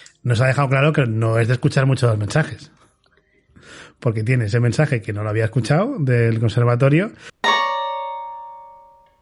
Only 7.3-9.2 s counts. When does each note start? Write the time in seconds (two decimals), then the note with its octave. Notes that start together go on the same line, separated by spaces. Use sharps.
7.44 C#5 D5 A#5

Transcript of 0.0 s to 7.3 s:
nos ha dejado claro que no es de escuchar mucho los mensajes. Porque tiene ese mensaje que no lo había escuchado del conservatorio